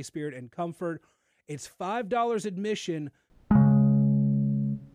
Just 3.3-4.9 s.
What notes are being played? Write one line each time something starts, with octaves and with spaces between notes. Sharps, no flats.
C#3 G#3